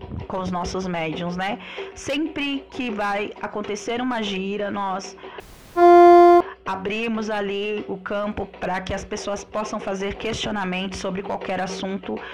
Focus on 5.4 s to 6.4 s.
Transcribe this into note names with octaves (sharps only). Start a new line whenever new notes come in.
F4